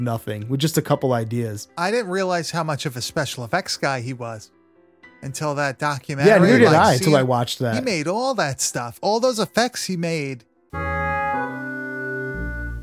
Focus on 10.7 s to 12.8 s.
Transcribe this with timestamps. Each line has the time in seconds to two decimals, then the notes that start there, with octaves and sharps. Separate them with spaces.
10.73 E2 C#4 G#4
11.33 C3 B4
11.49 D4
12.34 A#1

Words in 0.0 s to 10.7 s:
nothing, with just a couple ideas. I didn't realize how much of a special effects guy he was until that documentary. Yeah, neither did like, I until I watched that. He made all that stuff. All those effects he made